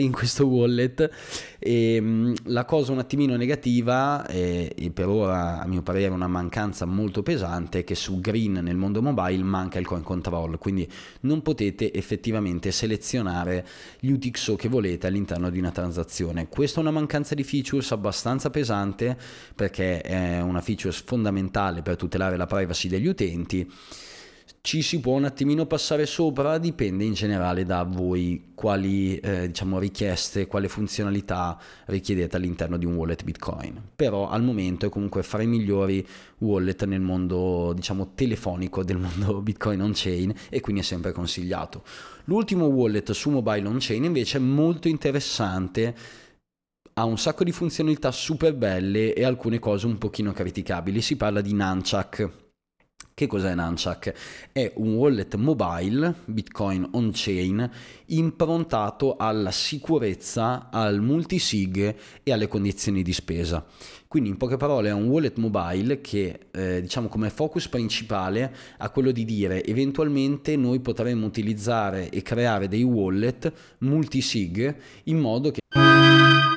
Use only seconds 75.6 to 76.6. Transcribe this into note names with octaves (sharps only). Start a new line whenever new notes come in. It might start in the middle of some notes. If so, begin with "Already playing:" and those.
C#3 E4 D#6 G6